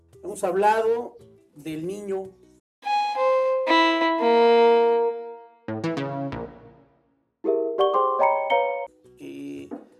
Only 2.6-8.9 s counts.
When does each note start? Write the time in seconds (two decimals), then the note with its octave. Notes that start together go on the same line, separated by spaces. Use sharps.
2.85 G#5
3.17 C5
3.67 E4
4.19 A#3
5.68 A2
5.84 E3
5.97 C#3
6.32 A#1
7.44 E4 G4 G#4 A#4 E5
7.78 G4 D5 F#5 C#6 G7
7.94 G#4 C5 G5 C6 D6
8.19 C#5 D#5 G5 A#5 B5 C#7
8.50 B4 C#5 F5 A#5 C#7 G7